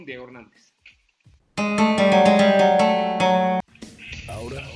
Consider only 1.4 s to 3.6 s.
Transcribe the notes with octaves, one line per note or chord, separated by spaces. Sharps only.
G#3
A3
G3
F#3
G#3
G3
F#3
A3
F#3